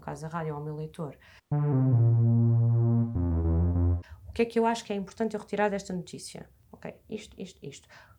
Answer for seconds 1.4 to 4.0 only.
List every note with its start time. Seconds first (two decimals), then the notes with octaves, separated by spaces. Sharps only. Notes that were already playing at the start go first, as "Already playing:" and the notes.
1.51 D3
1.72 C3
1.92 A#2
3.15 F2
3.30 E2
3.44 E2
3.60 F2
3.75 F2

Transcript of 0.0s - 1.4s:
caso da rádio, ou ao meu leitor.